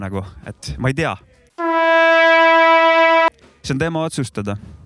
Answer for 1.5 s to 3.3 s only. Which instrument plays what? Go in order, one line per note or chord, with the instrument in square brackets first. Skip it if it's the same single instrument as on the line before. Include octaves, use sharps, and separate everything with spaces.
[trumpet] E4